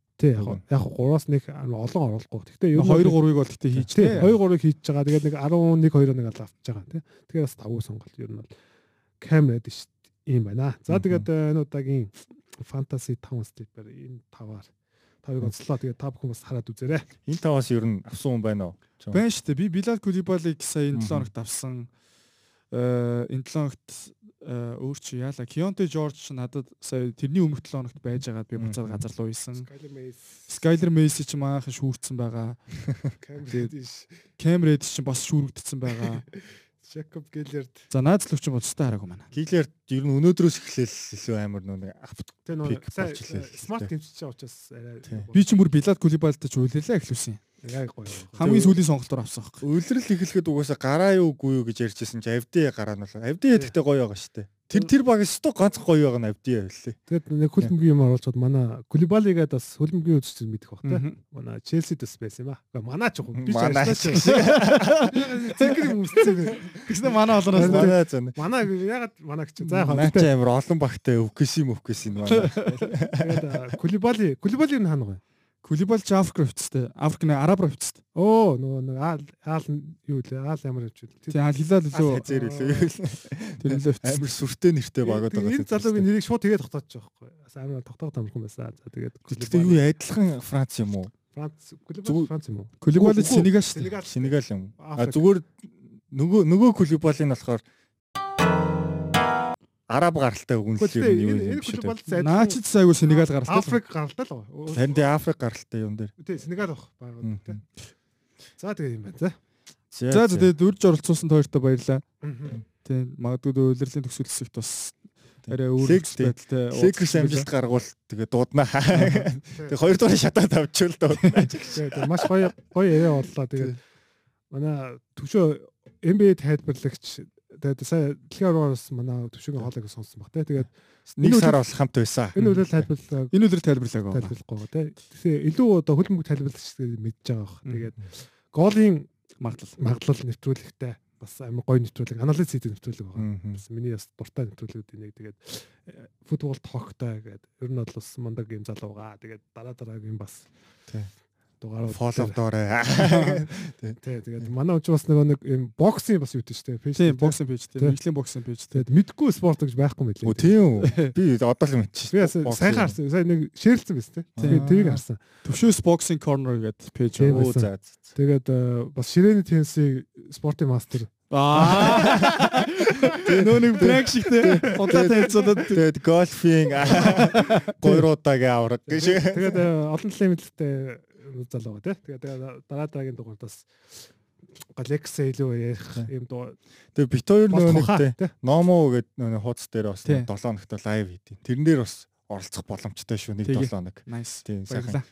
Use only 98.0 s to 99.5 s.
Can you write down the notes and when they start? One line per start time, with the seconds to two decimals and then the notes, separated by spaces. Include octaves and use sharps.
98.15 G4
98.38 F2 D#3 B4 E5
99.14 A#3 B3 E4 D#5 F5 G#5